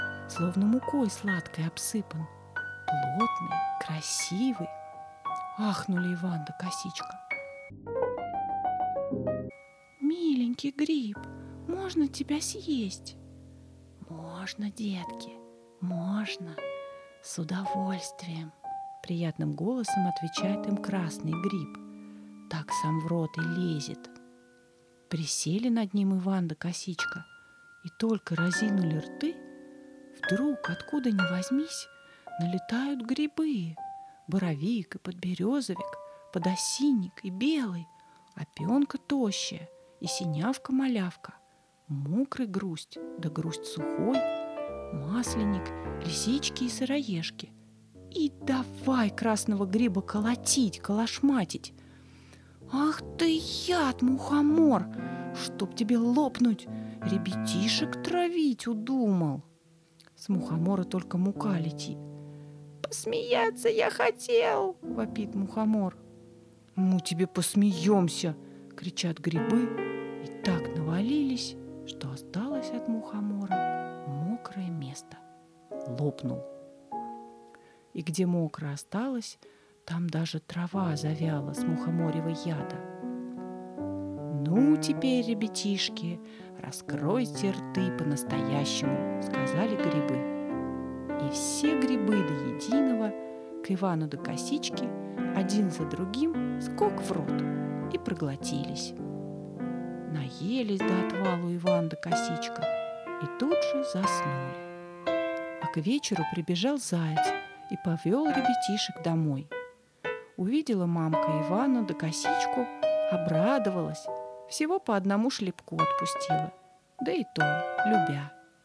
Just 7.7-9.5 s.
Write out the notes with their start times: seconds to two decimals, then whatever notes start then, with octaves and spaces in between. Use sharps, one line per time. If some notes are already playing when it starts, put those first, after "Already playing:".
Already playing: G#1 G2
7.86 A#4
7.95 C5
8.02 B4
8.18 F5
8.34 G5
8.49 G5
8.65 F#5
8.80 F#5
8.96 C#5
9.11 E2 B2 G3 C4
9.27 D#5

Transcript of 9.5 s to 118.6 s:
«Миленький гриб, можно тебя съесть?» «Можно, детки, можно, с удовольствием!» Приятным голосом отвечает им красный гриб. Так сам в рот и лезет. Присели над ним Иван да Косичка и только разинули рты, вдруг, откуда ни возьмись, налетают грибы. Боровик и подберезовик, подосинник и белый, опенка тощая и синявка-малявка, мокрый грусть да грусть сухой, масленник, лисички и сыроежки. И давай красного гриба колотить, колошматить. Ах ты яд, мухомор! Чтоб тебе лопнуть, ребятишек травить удумал. С мухомора только мука летит. «Посмеяться я хотел!»— вопит мухомор. «Мы тебе посмеемся!»— кричат грибы и так навалились, что осталось от мухомора мокрое место. Лопнул. И где мокро осталось, там даже трава завяла с мухоморевой яда. «Ну, теперь, ребятишки, раскройте рты по-настоящему»,— сказали грибы. И все грибы до единого к Ивану до косички один за другим скок в рот и проглотились. Наелись до отвалу Иван да косичка и тут же заснули. А к вечеру прибежал заяц и повел ребятишек домой. Увидела мамка Ивана да косичку, обрадовалась, всего по одному шлепку отпустила, да и то любя.